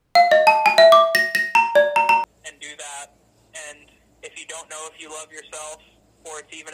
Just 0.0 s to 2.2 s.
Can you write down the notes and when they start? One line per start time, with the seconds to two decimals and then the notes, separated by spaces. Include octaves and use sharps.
0.15 F5
0.31 D#5
0.47 A5
0.66 G#5
0.78 E5
0.92 D6
1.15 A#6
1.35 A#6
1.55 A#5
1.75 D5
1.96 A#5
2.09 A#5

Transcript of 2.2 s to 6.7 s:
and do that. And if you don't know if you love yourself or it's even